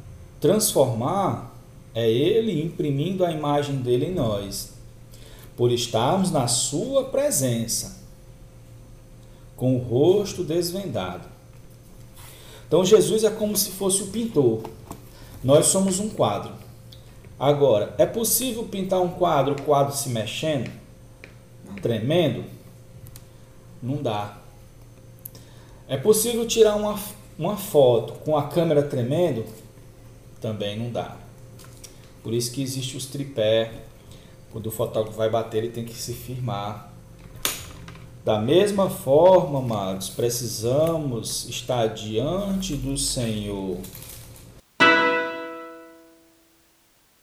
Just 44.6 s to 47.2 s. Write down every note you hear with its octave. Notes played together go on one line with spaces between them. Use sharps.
E4 B4 E5